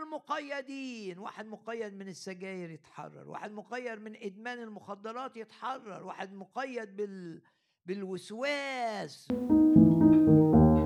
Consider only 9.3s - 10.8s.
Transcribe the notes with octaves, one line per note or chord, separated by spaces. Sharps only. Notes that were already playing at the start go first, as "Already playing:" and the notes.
Already playing: B3
D#4
E3
D#4
D#3
D#2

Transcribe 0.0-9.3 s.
المقيدين واحد مقيد من السجاير يتحرر واحد مقيد من إدمان المخدرات يتحرر واحد مقيد بال بالوسواس